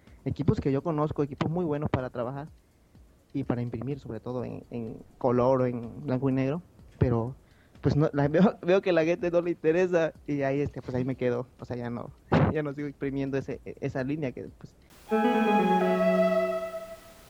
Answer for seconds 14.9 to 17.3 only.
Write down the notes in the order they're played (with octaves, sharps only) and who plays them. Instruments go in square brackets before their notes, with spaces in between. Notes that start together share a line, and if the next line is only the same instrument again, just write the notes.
[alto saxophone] A3 [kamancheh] G#5
[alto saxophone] B3
A3
G#3
F#3
F#3
[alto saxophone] F#3 [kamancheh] E5